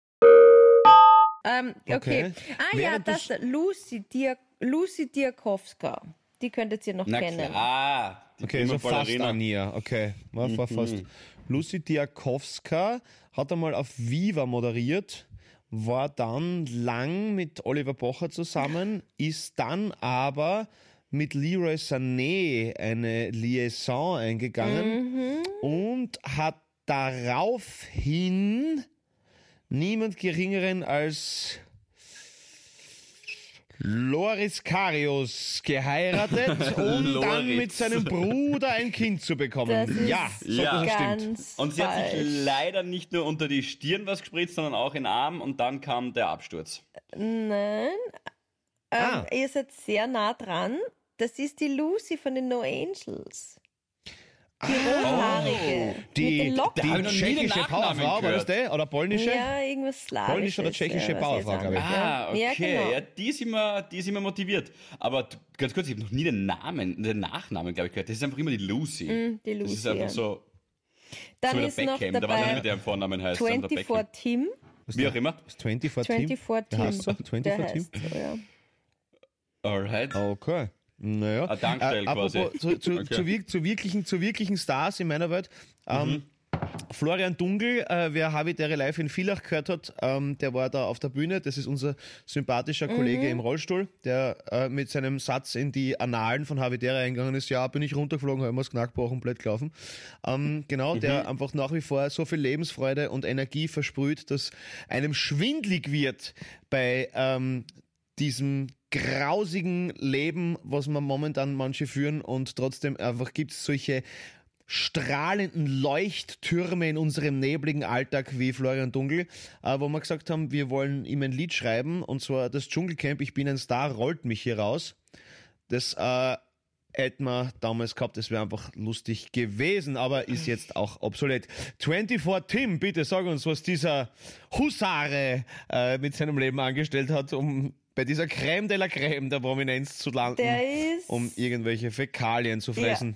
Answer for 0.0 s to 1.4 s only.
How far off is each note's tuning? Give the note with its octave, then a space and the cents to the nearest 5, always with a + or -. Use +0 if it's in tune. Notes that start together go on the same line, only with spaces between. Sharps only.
A#4 +0 C#5 -20 D#6 +0
A5 +0 D#6 +0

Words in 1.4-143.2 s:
Ähm, okay. Okay. Ah ja, Während das du Lucy, Dia, Lucy Diakowska. Die könntet ihr noch Na kennen. klar. Die Okay, so fast an ihr. Okay, war, war fast. Lucy Diakowska hat einmal auf Viva moderiert, war dann lang mit Oliver Pocher zusammen, ist dann aber mit Leroy Sané eine Liaison eingegangen und hat daraufhin niemand geringeren als Loris Karius geheiratet, um dann mit seinem Bruder ein Kind zu bekommen. Ja, so, Ja. das stimmt. Und sie hat sich falsch. leider nicht nur unter die Stirn was gespritzt, sondern auch in den Arm und dann kam der Absturz. Nein. Ähm, Ah. Ihr seid sehr nah dran. Das ist die Lucy von den No Angels. Die rothaarige. Die, Locken. die den tschechische Powerfrau, war das der? Oder polnische? Ja, irgendwas slawisches. Polnische oder tschechische ja, was Bauerfrau, ihr glaube ich. Ah, ja. okay. Ja, Ja, genau. die, ist immer, die ist immer motiviert. Aber ganz kurz, ich habe noch nie den Namen, den Nachnamen, glaube ich, gehört. Das ist einfach immer die Lucy. Mm, die Das ist Lucy, einfach ja. so, Dann so ist der noch Beckham. Da weiß ich nicht, dabei der im Vornamen heißt. aber der 24 Beckham. Tim. Wie auch immer. Das 24 Team? 24 Der Tim. heißt so? 24 Der Team? heißt so, ja. Alright. Okay. Naja. Ein Tankstell quasi. apropos, zu, zu, Okay. zu, wir- zu, wirklichen, zu wirklichen Stars in meiner Welt. Ähm, Mhm. Florian Dungel, äh, wer Habitäre live in Villach gehört hat, ähm, der war da auf der Bühne. Das ist unser sympathischer Kollege im Rollstuhl, der äh, mit seinem Satz in die Annalen von Habitäre eingegangen ist. Ja, bin ich runtergeflogen, habe immer das Knackbrochen, blöd gelaufen. Ähm, genau, der einfach nach wie vor so viel Lebensfreude und Energie versprüht, dass einem schwindlig wird bei ähm, diesem grausigen Leben, was man momentan manche führen und trotzdem einfach gibt es solche strahlenden Leuchttürme in unserem nebligen Alltag wie Florian Dunkel, äh, wo wir gesagt haben, wir wollen ihm ein Lied schreiben und zwar das Dschungelcamp, ich bin ein Star, rollt mich hier raus. Das äh, hätten wir damals gehabt, das wäre einfach lustig gewesen, aber ist jetzt auch obsolet. 24 Tim, bitte sag uns, was dieser Husare äh, mit seinem Leben angestellt hat, um bei dieser Crème de la Crème der Prominenz zu landen, Der ist- um irgendwelche Fäkalien zu fressen.